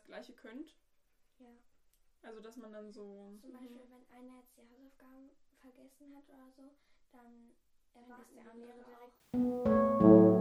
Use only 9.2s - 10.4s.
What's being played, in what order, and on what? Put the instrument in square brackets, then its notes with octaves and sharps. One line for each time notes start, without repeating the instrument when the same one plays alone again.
[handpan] B3
A3 C#5
[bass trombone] A2 [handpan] F#3